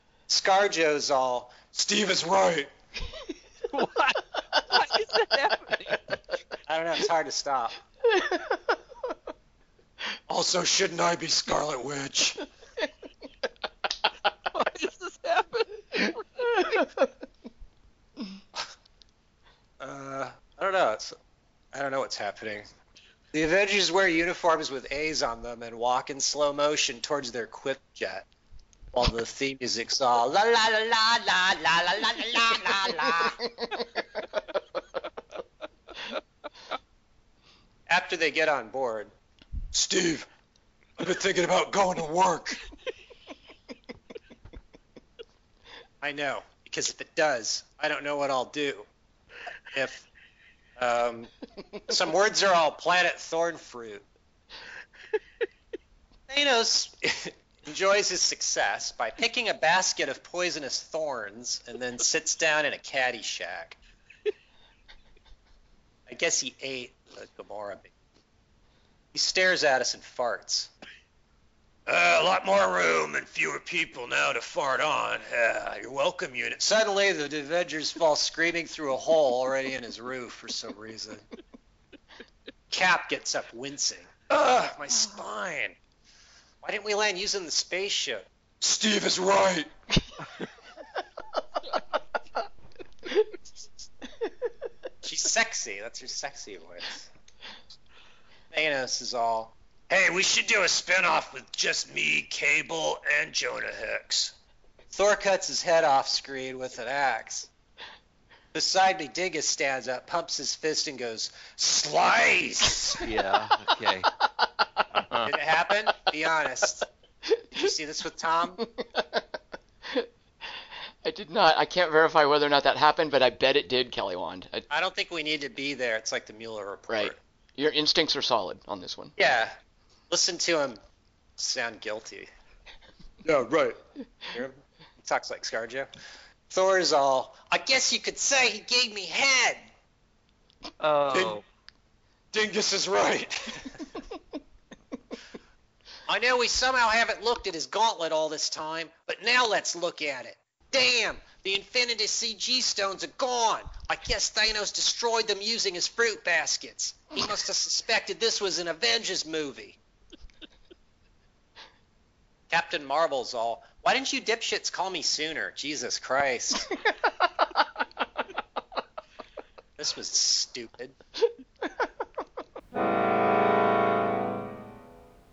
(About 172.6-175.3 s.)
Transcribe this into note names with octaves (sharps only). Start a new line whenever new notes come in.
A2 C#3 G3 G#3 B3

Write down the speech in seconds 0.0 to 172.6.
Scarjo's all. Steve is right. what? Why is that happening? I don't know. It's hard to stop. Also, shouldn't I be Scarlet Witch? Why does this happen? Uh, I don't know. It's I don't know what's happening. The Avengers wear uniforms with A's on them and walk in slow motion towards their quip jet, while the theme music's all la la la la la la la la la la la. After they get on board, Steve, I've been thinking about going to work. I know, because if it does, I don't know what I'll do. If um, some words are all planet thorn fruit. Thanos enjoys his success by picking a basket of poisonous thorns and then sits down in a caddy shack. I guess he ate the Gamora. He stares at us and farts. Uh, a lot more room and fewer people now to fart on. Uh, you're welcome, unit. Suddenly, the Avengers fall screaming through a hole already in his roof for some reason. Cap gets up wincing. Ugh, my spine. Why didn't we land using the spaceship? Steve is right. She's sexy. That's her sexy voice. Thanos is all. Hey, we should do a spin-off with just me, Cable, and Jonah Hex. Thor cuts his head off screen with an axe. Beside me, Dingus stands up, pumps his fist, and goes, Slice! Yeah, okay. Uh-huh. Did it happen? Be honest. Did you see this with Tom? I did not. I can't verify whether or not that happened, but I bet it did, Kelly Wand. I, I don't think we need to be there. It's like the Mueller report. right. Your instincts are solid on this one. Yeah. Listen to him sound guilty. Yeah, right. Hear him? He talks like Scarjo. Thor's all, I guess you could say he gave me head. Oh. Dingus is right. I know we somehow haven't looked at his gauntlet all this time, but now let's look at it. Damn, the Infinity CG stones are gone. I guess Thanos destroyed them using his fruit baskets. He must have suspected this was an Avengers movie. Captain Marvel's all, why didn't you dipshits call me sooner? Jesus Christ. This was stupid.